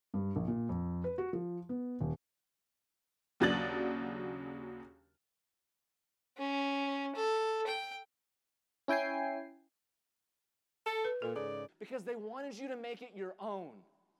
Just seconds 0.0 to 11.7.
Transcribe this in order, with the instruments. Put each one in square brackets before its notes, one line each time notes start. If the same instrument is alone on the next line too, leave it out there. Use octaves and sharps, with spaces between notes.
[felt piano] G2
A#1
A#2
F2
B4
F#4
F3
B3
D#1
[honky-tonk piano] D#2 C#3 F#3 D4 A6 F#7
[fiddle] C#4
A4
G5
[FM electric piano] C#4 E4 G5 G#5 C7
[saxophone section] A4
[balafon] B4
[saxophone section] A#2 [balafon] A4
[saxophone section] G#2 C#3 D5